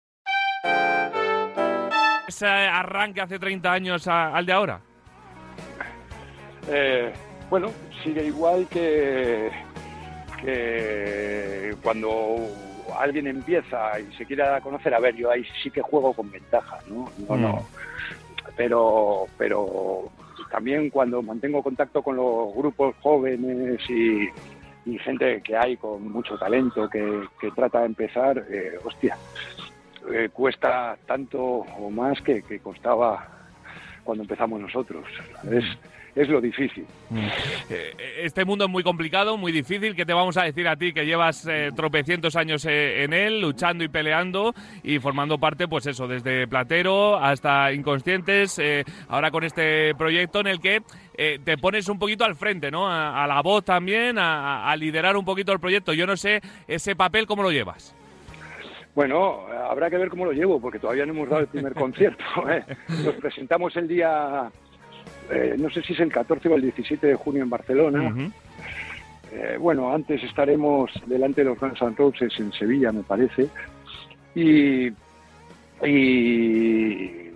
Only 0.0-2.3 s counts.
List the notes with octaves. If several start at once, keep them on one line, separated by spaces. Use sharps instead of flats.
G5
D3 F3 G#3 G5
G2 A4
B2 G3 E4
D#4 E5 A5